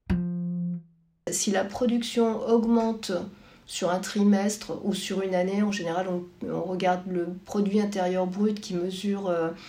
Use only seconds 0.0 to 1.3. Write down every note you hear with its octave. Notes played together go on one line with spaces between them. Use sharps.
F3